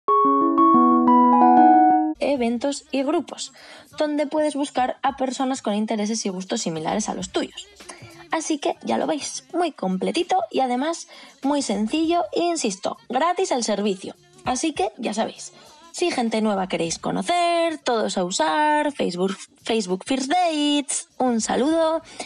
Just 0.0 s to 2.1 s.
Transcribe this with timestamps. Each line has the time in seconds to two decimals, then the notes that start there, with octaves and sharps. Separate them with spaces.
0.08 G#4 C#6
0.25 C#4
0.41 E4
0.58 E4 C#6
0.74 B3
0.92 E4
1.07 B3 B5
1.24 B3
1.33 G#5
1.41 E4 F#5
1.57 D#4 F#5
1.74 D#4
1.90 D#4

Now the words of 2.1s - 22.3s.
eventos y grupos, donde puedes buscar a personas con intereses y gustos similares a los tuyos. Así que ya lo veis, muy completito y además muy sencillo e insisto, gratis el servicio. Así que ya sabéis, si gente nueva queréis conocer, todos a usar, Facebook, Facebook First Dates, un saludo